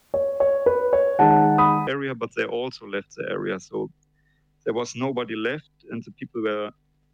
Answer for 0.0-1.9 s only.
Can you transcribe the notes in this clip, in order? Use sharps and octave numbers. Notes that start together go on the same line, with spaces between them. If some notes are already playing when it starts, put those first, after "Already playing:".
C#5
C#5
B4
C#5
D#3 G#3 D#4 F#5 A5
B5 D#6